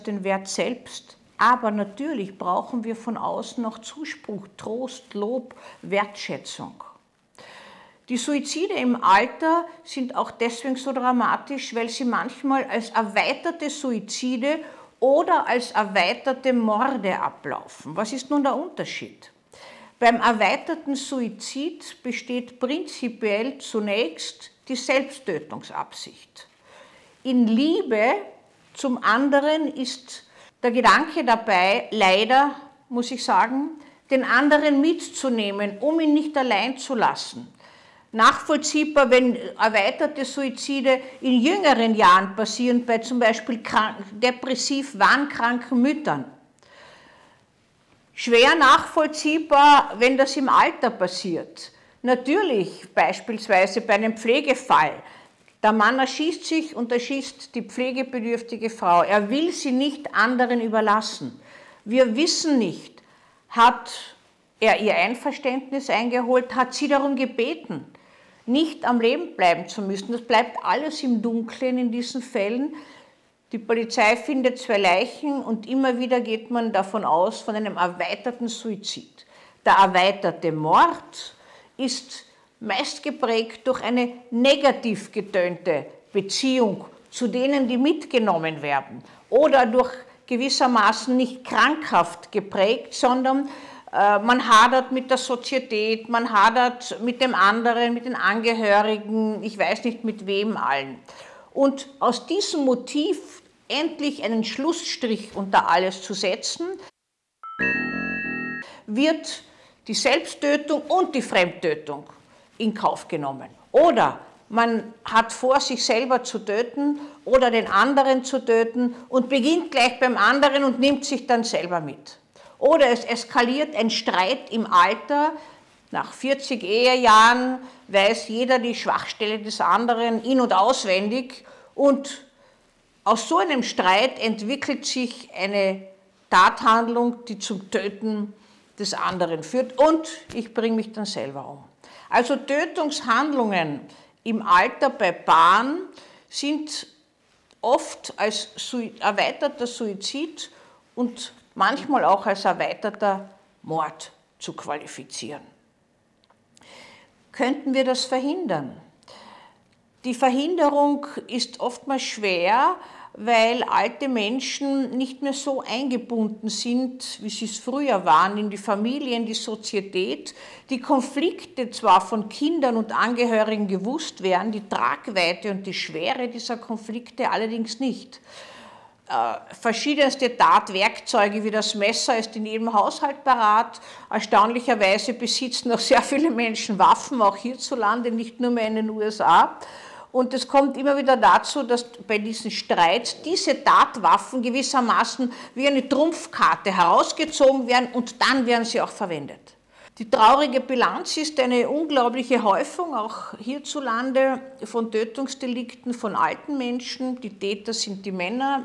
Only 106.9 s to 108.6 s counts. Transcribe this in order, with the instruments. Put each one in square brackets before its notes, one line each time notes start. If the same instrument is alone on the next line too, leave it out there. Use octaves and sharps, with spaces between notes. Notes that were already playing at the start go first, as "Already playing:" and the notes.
[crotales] E6
[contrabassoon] C2 [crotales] G#6 A#6 E7
[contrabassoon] E1
F1
E1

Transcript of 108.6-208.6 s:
wird die Selbsttötung und die Fremdtötung in Kauf genommen. Oder man hat vor, sich selber zu töten oder den anderen zu töten und beginnt gleich beim anderen und nimmt sich dann selber mit. Oder es eskaliert ein Streit im Alter. Nach 40 Ehejahren weiß jeder die Schwachstelle des anderen in- und auswendig. Und aus so einem Streit entwickelt sich eine Tathandlung, die zum Töten des anderen führt. Und ich bringe mich dann selber um. Also Tötungshandlungen im Alter bei Paaren sind oft als erweiterter Suizid und manchmal auch als erweiterter Mord zu qualifizieren. Könnten wir das verhindern? Die Verhinderung ist oftmals schwer, weil alte Menschen nicht mehr so eingebunden sind, wie sie es früher waren, in die Familie, in die Sozietät. Die Konflikte zwar von Kindern und Angehörigen gewusst werden, die Tragweite und die Schwere dieser Konflikte allerdings nicht. Äh, verschiedenste Tatwerkzeuge wie das Messer ist in jedem Haushalt parat. Erstaunlicherweise besitzen auch sehr viele Menschen Waffen, auch hierzulande, nicht nur mehr in den USA. Und es kommt immer wieder dazu, dass bei diesen Streits diese Tatwaffen gewissermaßen wie eine Trumpfkarte herausgezogen werden und dann werden sie auch verwendet. Die traurige Bilanz ist eine unglaubliche Häufung, auch hierzulande, von Tötungsdelikten von alten Menschen. Die Täter sind die Männer,